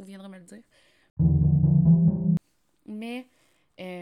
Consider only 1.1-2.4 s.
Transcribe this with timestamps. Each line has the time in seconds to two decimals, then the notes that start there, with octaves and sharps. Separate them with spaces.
1.19 E2 D3 E3
1.41 D3 F3
1.63 D3 F3
1.85 E3 G3
2.08 E3 G3